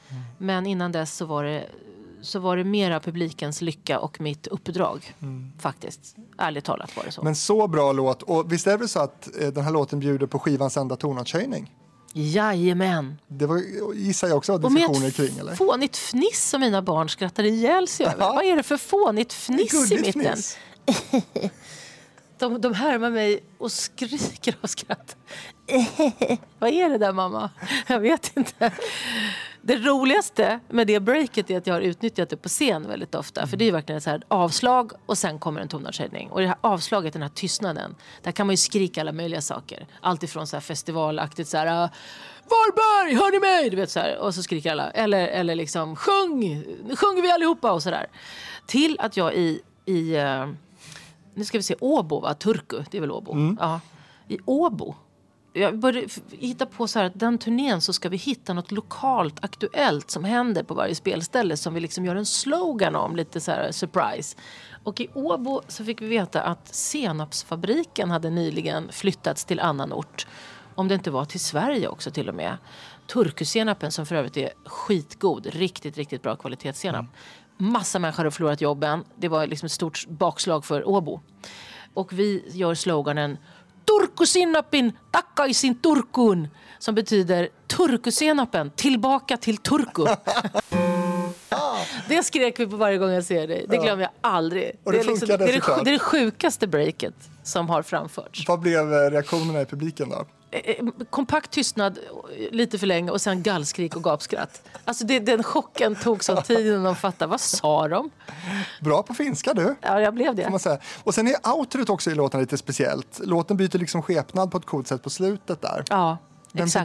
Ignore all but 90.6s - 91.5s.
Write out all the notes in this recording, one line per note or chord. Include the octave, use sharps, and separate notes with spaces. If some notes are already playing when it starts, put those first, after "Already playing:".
F3 F#3 G#3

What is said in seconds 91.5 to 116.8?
det skrek vi på varje gång jag ser dig. Det glömmer jag aldrig. Och det är, liksom, det, är det, det är det sjukaste breaket som har framförts. Vad blev eh, reaktionerna i publiken då? Eh, kompakt tystnad eh, lite för länge och sen gallskrik och gapskratt. Alltså det, den chocken tog sån tid innan de fattade. Vad sa de? Bra på finska du. Ja, jag blev det. Och sen är outrot också i låten lite speciellt. Låten byter liksom skepnad på ett coolt sätt på slutet där. Ja, Vem exakt.